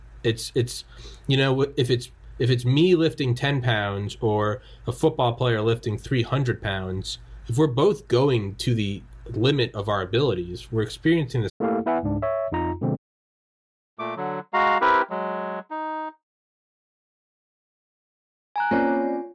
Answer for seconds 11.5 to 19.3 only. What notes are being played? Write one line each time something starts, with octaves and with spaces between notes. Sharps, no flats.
A3 A#3 E4 G4 A4 F5
B3 E4 B4 E5 F#5 G#5
C#2 G#2 D4
C#5 E5
F2 D#4 F4 A#5
B2 D3 F3 G#3 C4
A#2 A3 D6
D3 F#3
G#3 F#4 F5 A#5
C4 E4 G4 A#4 B4
F#3 G#3
D#4
G#5 A#5 F#6
A#3 C4 C#4 F4 C#5 D5 G#5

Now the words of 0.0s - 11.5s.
It's it's you know if it's if it's me lifting 10 pounds or a football player lifting 300 pounds, if we're both going to the limit of our abilities, we're experiencing the